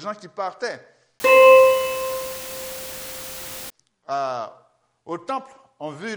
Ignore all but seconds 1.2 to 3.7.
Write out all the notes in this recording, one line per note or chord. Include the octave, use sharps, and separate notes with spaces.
C5 B5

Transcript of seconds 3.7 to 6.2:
euh, au temple, ont vu